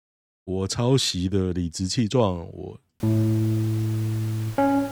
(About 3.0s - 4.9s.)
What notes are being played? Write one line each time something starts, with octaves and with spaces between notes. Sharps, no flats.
A2
C#4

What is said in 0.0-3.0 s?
我抄袭的理直气壮，我